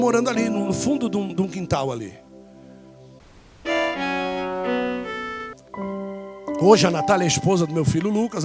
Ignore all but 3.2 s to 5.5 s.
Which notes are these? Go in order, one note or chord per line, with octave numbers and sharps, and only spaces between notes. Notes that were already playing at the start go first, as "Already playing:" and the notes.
B3 D4 E4 D5 F5
F#3 C#4 G#5
B3
A4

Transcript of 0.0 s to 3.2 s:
morando ali, no fundo de um, de um quintal ali.